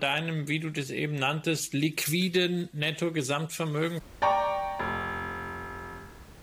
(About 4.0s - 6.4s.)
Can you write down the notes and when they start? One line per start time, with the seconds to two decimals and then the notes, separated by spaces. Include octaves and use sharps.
4.22 D5 G5 A#5 C#6
4.79 F1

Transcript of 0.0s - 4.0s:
deinem, wie du das eben nanntest, liquiden Netto-Gesamtvermögen